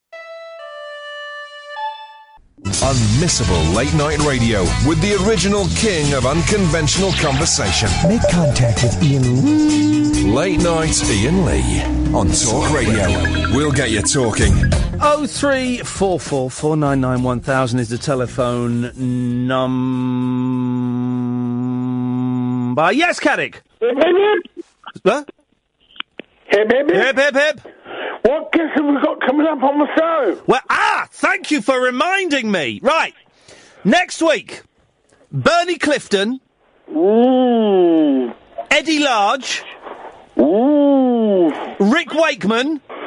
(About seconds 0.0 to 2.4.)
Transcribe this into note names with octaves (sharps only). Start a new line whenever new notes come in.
E5
D5
A5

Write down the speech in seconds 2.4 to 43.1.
Unmissable late night radio with the original king of unconventional conversation. Make contact with Iain. Lee. Late night Iain Lee on Talk Radio. We'll get you talking. Oh three four four four nine nine one thousand is the telephone number. Yes, Caddick. Hip, hip, hip. What? Hip, hip, hip. Hip hip hip. What guests have we got coming up on the show? Well, ah, thank you for reminding me. Right, next week, Bernie Clifton, Ooh. Eddie Large, Ooh. Rick Wakeman,